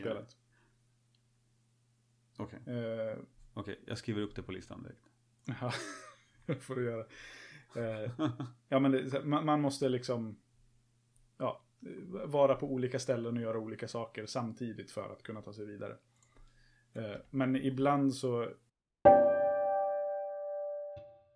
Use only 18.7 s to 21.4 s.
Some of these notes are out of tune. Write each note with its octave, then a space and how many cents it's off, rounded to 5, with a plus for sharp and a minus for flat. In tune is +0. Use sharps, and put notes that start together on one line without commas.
D5 -10 G5 +0